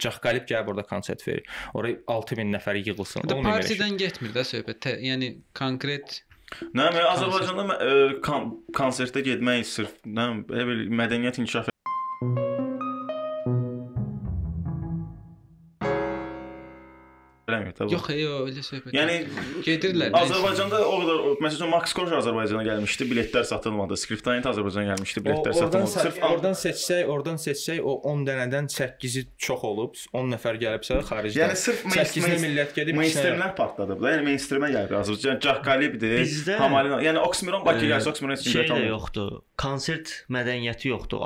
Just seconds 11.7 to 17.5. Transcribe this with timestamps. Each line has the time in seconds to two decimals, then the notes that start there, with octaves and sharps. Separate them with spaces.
11.86 C6
12.22 B2
12.37 C#5
12.59 C4
12.81 D#6
13.09 D#5
13.47 B2
13.96 A#2 C#3 G3 G#3
14.25 C2 F2
14.45 E2
14.65 C#3 E3
14.82 G#1 E3
15.81 C2 G#4 C#5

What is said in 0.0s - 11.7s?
Cax Qalib gəlib orada konsert verir. Ora 6000 nəfər yığılsın. Olmayıb partidən getmir də söhbət. Yəni konkret Nə mən Azərbaycanda mə- ə, kon konsertə getmək sırf nə bilim, elə bir mədəniyyət inkişaf